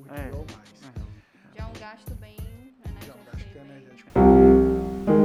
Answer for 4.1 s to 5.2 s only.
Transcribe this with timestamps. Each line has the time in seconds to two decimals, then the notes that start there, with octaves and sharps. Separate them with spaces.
4.16 C2 C3 F3
5.07 D#3 G#3